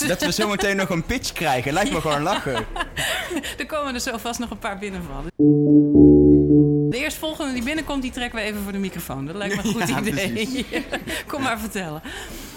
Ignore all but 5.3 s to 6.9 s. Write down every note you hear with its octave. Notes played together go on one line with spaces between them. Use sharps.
D3
D4
D2
D3
D3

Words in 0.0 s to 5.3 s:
Dat we zometeen nog een pitch krijgen. Lijkt me gewoon lachen. er komen er zo vast nog een paar binnenvallen.